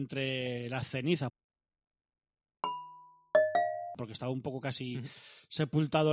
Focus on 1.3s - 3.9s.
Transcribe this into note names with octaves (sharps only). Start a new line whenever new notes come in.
B5
D#5
F5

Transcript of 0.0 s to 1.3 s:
entre la ceniza,